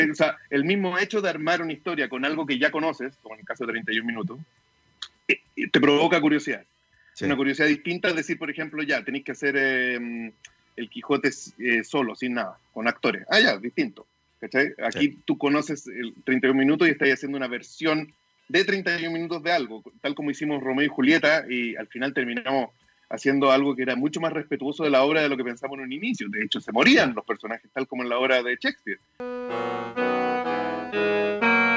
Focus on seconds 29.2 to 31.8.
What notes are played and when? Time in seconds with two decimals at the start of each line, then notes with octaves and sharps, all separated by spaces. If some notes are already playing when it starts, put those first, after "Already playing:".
Already playing: B3
29.48 A#2 F#3
29.96 F#2 D#3 F#3 B3
30.44 G#2 E3 B3
30.92 G#2 E3 G#3
31.40 B2 F#3 A#3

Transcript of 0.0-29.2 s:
O sea, el mismo hecho de armar una historia con algo que ya conoces, como en el caso de 31 minutos, eh, te provoca curiosidad. Una curiosidad distinta es decir, por ejemplo, ya, tenéis que hacer em, el Quijote eh, solo, sin nada, con actores. Ah, ya, distinto. Aquí tú conoces el 31 minutos y estás haciendo una versión de 31 minutos de algo, tal como hicimos Romeo y Julieta, y al final terminamos haciendo algo que era mucho más respetuoso de la obra de lo que pensamos en un inicio. De hecho, se morían los personajes, tal como en la obra de Shakespeare.